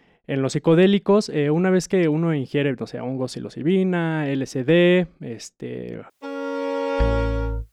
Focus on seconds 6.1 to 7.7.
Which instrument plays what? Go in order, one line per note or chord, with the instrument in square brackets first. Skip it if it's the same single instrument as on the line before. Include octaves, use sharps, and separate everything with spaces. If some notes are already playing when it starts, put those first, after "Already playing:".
[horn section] C#4 A#4
[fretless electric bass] A1